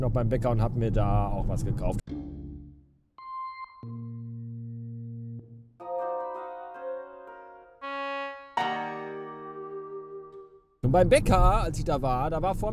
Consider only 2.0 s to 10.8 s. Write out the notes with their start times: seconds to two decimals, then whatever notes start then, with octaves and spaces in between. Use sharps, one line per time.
2.07 F1 C#2 D4
3.18 C6
3.83 A#2
5.80 F3 D#5 A#5
5.98 D#4 F#4 C5 D5
6.20 B5
6.34 F#4 D#5 F5 F#5
6.74 C#4 C5
7.27 A#4
7.82 C#4
8.57 D#3 G3 A#3 G4 F#5 A#5